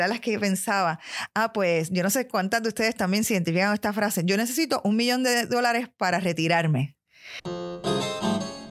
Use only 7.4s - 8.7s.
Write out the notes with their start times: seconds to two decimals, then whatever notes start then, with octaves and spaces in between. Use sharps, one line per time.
7.45 F2
7.84 C2 F2 C#3 F4 G#4 D#6
8.00 C4 A4 D#5 A5 C6
8.21 G#2 F3 G3 A3
8.41 C#4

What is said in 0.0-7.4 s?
era las que pensaba, ah, pues yo no sé cuántas de ustedes también se identifican esta frase, yo necesito un millón de dólares para retirarme.